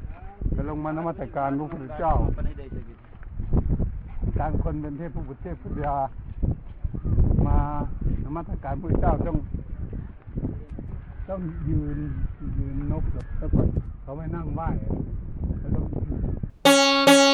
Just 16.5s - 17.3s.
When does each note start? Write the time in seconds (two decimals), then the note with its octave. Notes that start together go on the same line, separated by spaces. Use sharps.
16.65 C#4
17.07 C#4